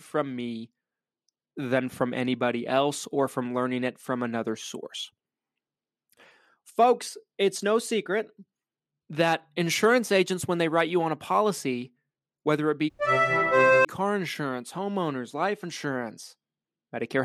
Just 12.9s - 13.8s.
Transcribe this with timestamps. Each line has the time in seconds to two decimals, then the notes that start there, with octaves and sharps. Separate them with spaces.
13.01 D5
13.06 C3 E5
13.29 E3 G3
13.52 C3 C5